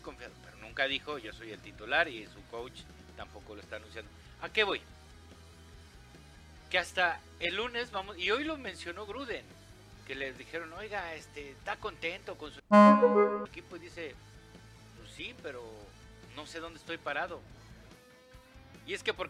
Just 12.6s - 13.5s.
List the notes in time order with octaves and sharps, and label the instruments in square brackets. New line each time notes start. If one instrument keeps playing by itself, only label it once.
[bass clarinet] G#3
[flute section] C#4 C#5
B4
G#4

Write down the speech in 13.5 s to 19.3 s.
equipo y dice, pues sí, pero no sé dónde estoy parado. Y es que ¿por